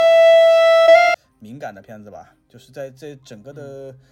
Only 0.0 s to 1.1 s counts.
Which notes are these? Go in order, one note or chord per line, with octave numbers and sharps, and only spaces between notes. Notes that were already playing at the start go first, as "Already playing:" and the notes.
Already playing: E5
E5
F5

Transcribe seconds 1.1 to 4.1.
敏感的片子吧，就是在这整个的